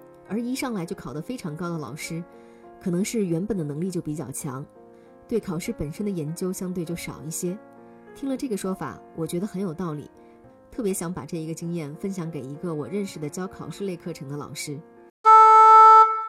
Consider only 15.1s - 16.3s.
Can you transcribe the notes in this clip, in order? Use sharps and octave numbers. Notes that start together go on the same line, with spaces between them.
A4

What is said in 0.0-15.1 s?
而一上来就考得非常高的老师。可能是原本的能力就比较强，对考试本身的研究相对就少一些。听了这个说法，我觉得很有道理，特别想把这一个经验分享给一个我认识的教考试类课程的老师。